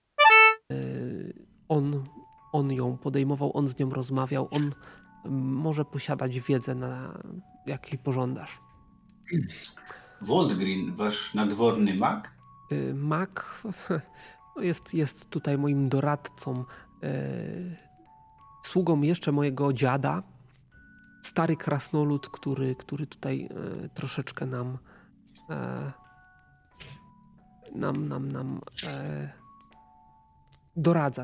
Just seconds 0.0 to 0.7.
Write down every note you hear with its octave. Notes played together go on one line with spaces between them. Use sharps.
D5
A5
A4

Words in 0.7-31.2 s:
On, on ją podejmował, on z nią rozmawiał, on może posiadać wiedzę, na jakiej pożądasz. Wodgrin, wasz nadworny mak? Mak no jest, jest tutaj moim doradcą, sługą jeszcze mojego dziada, stary krasnolud, który, który tutaj e, troszeczkę nam e, nam, nam, nam e, doradza.